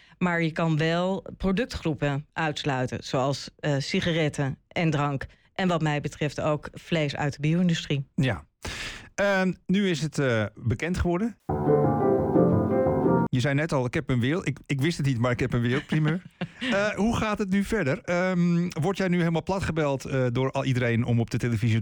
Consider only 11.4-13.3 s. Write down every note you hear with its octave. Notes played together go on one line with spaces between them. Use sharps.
D2
D3 A3 C4
A#2
G3 C4 E4 G4
D2
C3 F3 A3 D4
A2
G3 C4 F4
D2
C3 F3 A#3